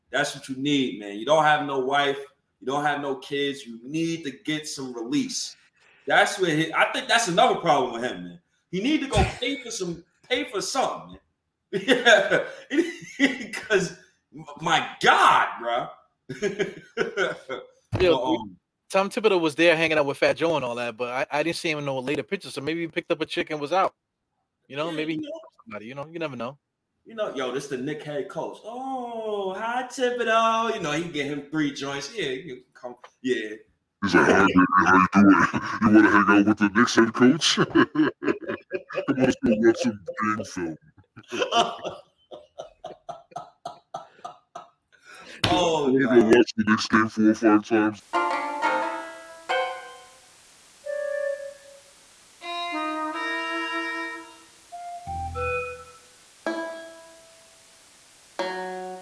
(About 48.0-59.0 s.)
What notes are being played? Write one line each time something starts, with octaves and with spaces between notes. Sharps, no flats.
D4 F4 A#4
C#4 D4
C3 A3 D#4 A#4
E4
B4 C5 F#5 G5
C#5 D5
F4
D#4
E4 A#4
F5
E1 G5
B4 E6
E4
F#3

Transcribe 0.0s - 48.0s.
That's what you need, man. You don't have no wife, you don't have no kids. You need to get some release. That's what he, I think. That's another problem with him, man. He need to go pay for some, pay for something, man. Yeah, because my God, bro. Yeah, um, Tom Thibodeau was there hanging out with Fat Joe and all that, but I, I didn't see him in no later pictures. So maybe he picked up a chick and was out. You know, maybe he knew somebody. You know, you never know. You know, yo, this the Knick head coach. Oh, hi Thibodeau. You know, he get him three joints. Yeah, you can come. Yeah. He's like, how you, how you doing? You want to hang out with the Knicks head coach? Come on, let's go watch some game film. Oh, I want to go watch the Knicks game four or five times.